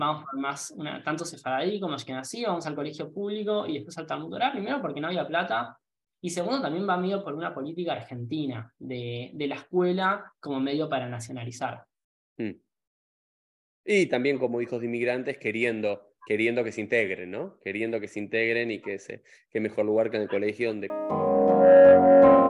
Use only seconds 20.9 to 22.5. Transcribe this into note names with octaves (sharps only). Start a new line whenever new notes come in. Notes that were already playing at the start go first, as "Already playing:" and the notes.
Already playing: D#4 G#4
F#2 D#3 G#3 B3
F#3 A#3 C#4
F#2 C#3 F#3 A#3
A#2 G3 C4 D#4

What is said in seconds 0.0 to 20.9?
Vamos por más, una, tanto Sefaradí como Ashkenazí, vamos al colegio público y después al Talmud Torah, primero porque no había plata y segundo, también va medio por una política argentina de, de la escuela como medio para nacionalizar. Hmm. Y también como hijos de inmigrantes queriendo, queriendo que se integren, ¿no? Queriendo que se integren y que, se, que mejor lugar que en el colegio donde